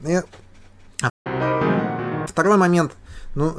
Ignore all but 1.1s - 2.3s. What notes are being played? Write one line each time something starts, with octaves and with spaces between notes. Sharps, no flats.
C2 C3 F#4
D#4 A#4 C5 D#5 B5 D6
D#3 F3 F#3 G#3 A3 C4
A#2 F#5
A#2 F#4
G1 D#3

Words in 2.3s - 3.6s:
второй момент, ну,